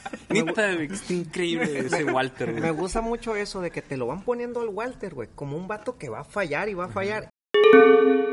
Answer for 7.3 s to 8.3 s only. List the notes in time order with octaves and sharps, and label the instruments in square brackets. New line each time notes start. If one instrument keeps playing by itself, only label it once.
[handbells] G#4
A4
C4